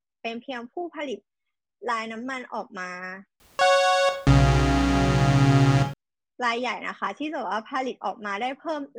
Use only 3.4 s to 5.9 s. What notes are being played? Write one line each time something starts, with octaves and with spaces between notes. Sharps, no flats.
C#5 F#5
B1 C#3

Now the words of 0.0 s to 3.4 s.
เป็นเพียงผู้ผลิตรายน้ำมันออกมา